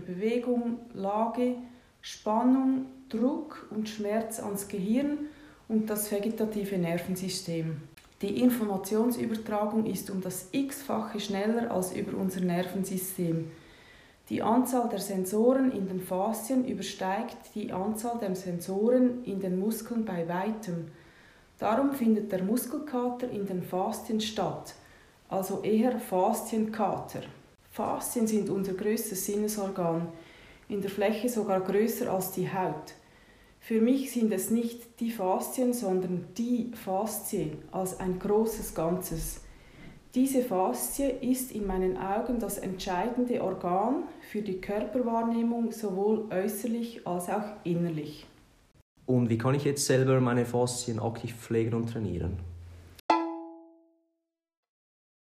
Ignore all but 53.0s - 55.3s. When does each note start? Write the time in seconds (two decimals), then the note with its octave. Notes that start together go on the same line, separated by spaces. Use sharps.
53.10 E4 G#5 A5